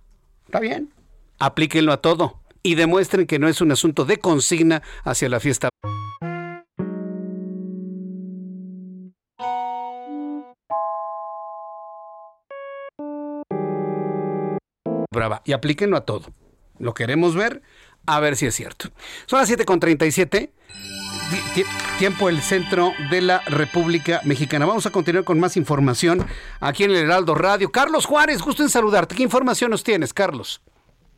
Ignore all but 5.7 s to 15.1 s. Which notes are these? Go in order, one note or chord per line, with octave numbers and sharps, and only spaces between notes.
G#2 C#6
E3 F4
F#3 G#3 D#4
B3 B4 F#5 A#5
D4
E5 G#5 C6
C#5
D4
D#3 F#3 G3 G4 G#4
E3 A3 A#3 C4 E4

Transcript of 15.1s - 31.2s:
brava. Y aplíquenlo a todo. Lo queremos ver, a ver si es cierto. Son las 7.37. tiempo el centro de la República Mexicana. Vamos a continuar con más información aquí en el Heraldo Radio. Carlos Juárez, gusto en saludarte. ¿Qué información nos tienes, Carlos?